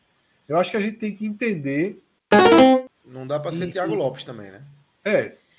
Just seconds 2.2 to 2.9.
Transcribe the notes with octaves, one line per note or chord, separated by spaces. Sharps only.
G#3
F#4
A#4
E4
C4